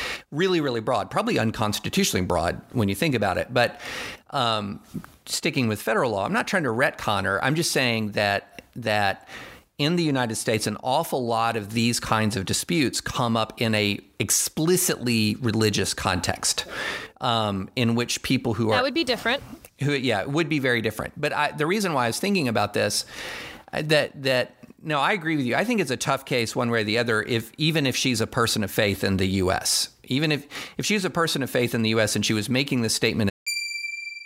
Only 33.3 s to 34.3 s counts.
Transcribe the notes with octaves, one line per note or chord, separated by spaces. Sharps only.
D7